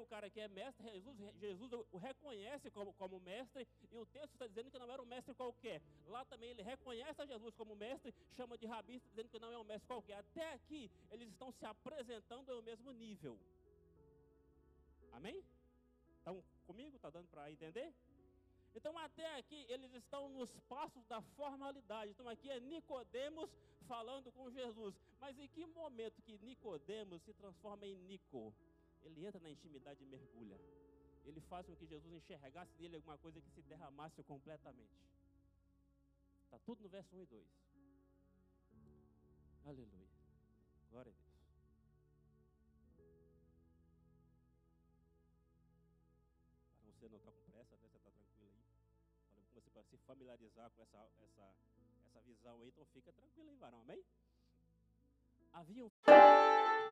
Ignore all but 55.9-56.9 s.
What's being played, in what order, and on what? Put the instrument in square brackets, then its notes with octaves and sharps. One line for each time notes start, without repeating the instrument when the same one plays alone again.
[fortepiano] D4 G4 [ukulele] F4 C5 D5 [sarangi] A4 [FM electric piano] G#5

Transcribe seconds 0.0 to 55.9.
um cara que é mestre, Jesus, Jesus o reconhece como, como mestre, e o texto está dizendo que não era um mestre qualquer. Lá também ele reconhece a Jesus como mestre, chama de Rabi, dizendo que não é um mestre qualquer. Até aqui, eles estão se apresentando ao mesmo nível. Amém? Estão comigo? Está dando para entender? Então até aqui eles estão nos passos da formalidade. Então aqui é Nicodemos falando com Jesus. Mas em que momento que Nicodemos se transforma em Nico? Ele entra na intimidade e mergulha. Ele faz com que Jesus enxergasse nele alguma coisa que se derramasse completamente. Está tudo no verso 1 e 2. Aleluia. Glória a Deus. Você não está com pressa, né? Você está tranquilo aí. Falei com você para se familiarizar com essa, essa, essa visão aí, então fica tranquilo aí, varão, amém? Havia um